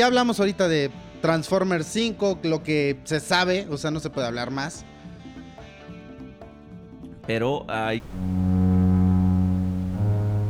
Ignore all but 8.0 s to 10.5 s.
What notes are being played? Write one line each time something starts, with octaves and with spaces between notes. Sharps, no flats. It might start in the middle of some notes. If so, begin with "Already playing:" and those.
F#2
G#2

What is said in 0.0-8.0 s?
hablamos ahorita de Transformers 5, lo que se sabe, o sea, no se puede hablar más. Pero hay